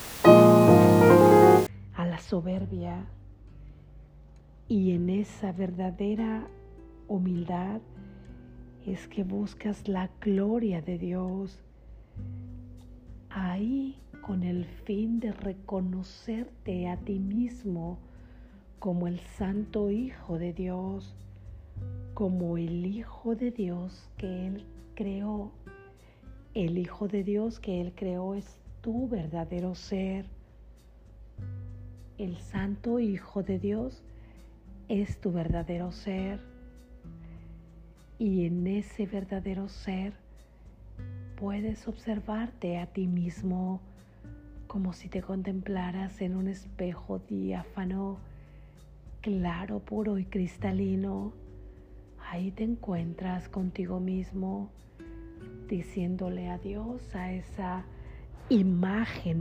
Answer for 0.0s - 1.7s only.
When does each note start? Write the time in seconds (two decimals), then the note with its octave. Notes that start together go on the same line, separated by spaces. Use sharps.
0.24 A#2 F3 G#3 D#5
0.67 G#2 F3 A#3
1.01 A#4
1.10 G#2 F3 A#3 C5
1.21 G#4
1.31 G#4
1.42 F#4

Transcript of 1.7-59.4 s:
a la soberbia. Y en esa verdadera humildad es que buscas la gloria de Dios. Ahí con el fin de reconocerte a ti mismo como el Santo Hijo de Dios, como el Hijo de Dios que Él creó el Hijo de Dios que Él creó es tu verdadero ser. El Santo Hijo de Dios es tu verdadero ser. Y en ese verdadero ser puedes observarte a ti mismo como si te contemplaras en un espejo diáfano, claro, puro y cristalino. Ahí te encuentras contigo mismo diciéndole adiós a esa imagen